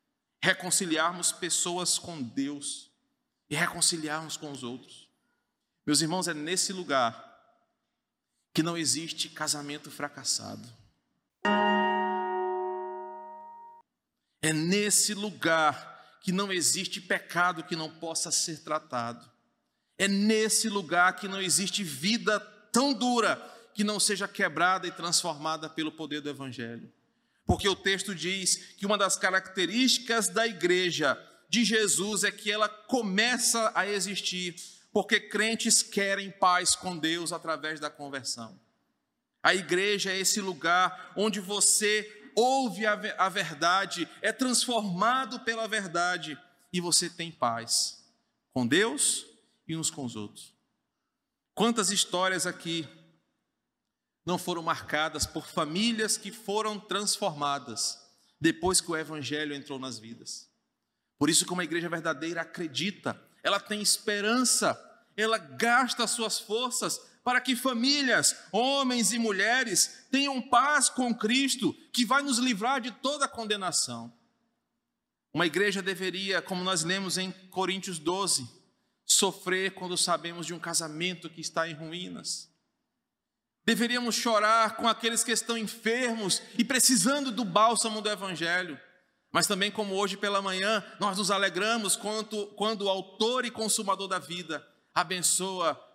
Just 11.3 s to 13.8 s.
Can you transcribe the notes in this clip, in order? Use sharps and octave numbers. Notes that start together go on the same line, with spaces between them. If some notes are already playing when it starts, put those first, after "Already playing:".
G#3 F#4 A#5